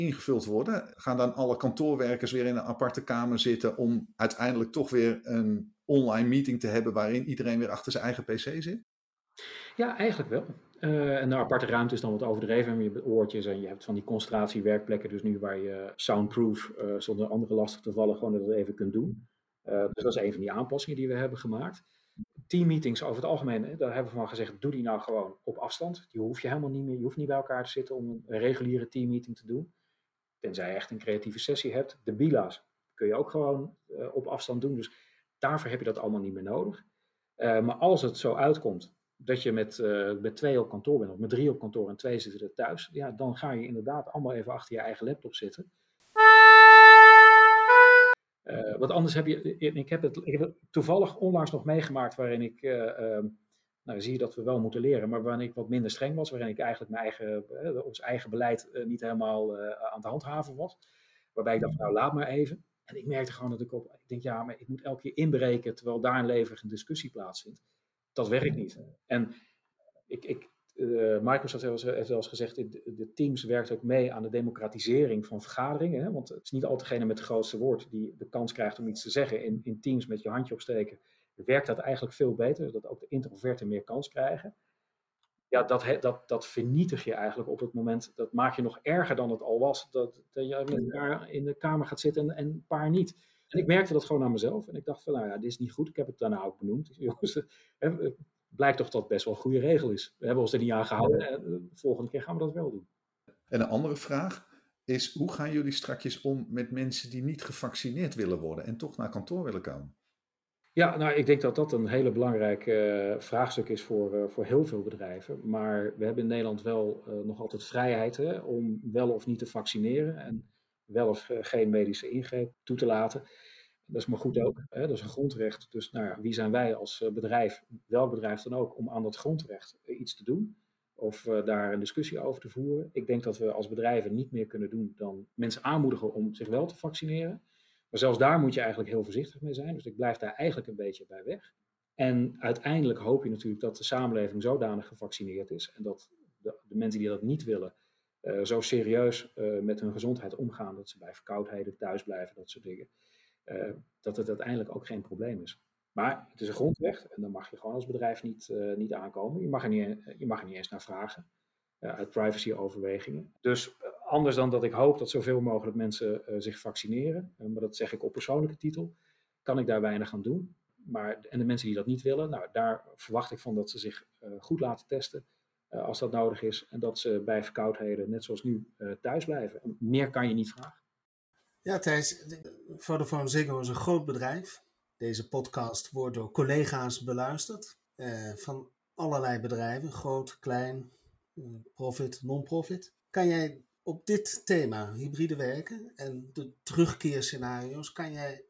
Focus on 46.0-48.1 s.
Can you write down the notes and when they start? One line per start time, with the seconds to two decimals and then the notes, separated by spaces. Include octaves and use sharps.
46.18 A4
47.69 B4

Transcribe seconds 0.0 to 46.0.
ingevuld worden? Gaan dan alle kantoorwerkers weer in een aparte kamer zitten om uiteindelijk toch weer een online meeting te hebben waarin iedereen weer achter zijn eigen pc zit? Ja, eigenlijk wel. Uh, en de aparte ruimte is dan wat overdreven. Je hebt oortjes en je hebt van die concentratiewerkplekken, dus nu waar je soundproof, uh, zonder andere lastig te vallen, gewoon dat even kunt doen. Uh, dus dat is een van die aanpassingen die we hebben gemaakt. Teammeetings over het algemeen, daar hebben we van gezegd, doe die nou gewoon op afstand. Die hoef je helemaal niet meer, je hoeft niet bij elkaar te zitten om een reguliere teammeeting te doen. Tenzij je echt een creatieve sessie hebt. De bila's kun je ook gewoon op afstand doen. Dus daarvoor heb je dat allemaal niet meer nodig. maar als het zo uitkomt dat je met, uh, met twee op kantoor bent, of met drie op kantoor en twee zitten er thuis, ja, dan ga je inderdaad allemaal even achter je eigen laptop zitten.